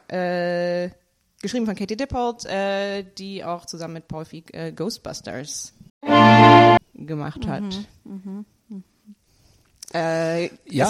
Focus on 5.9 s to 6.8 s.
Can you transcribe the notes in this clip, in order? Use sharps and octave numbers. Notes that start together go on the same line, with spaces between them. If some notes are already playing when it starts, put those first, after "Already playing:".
A#2 A3 D4 F4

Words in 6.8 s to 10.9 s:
gemacht hat. Äh, Ja.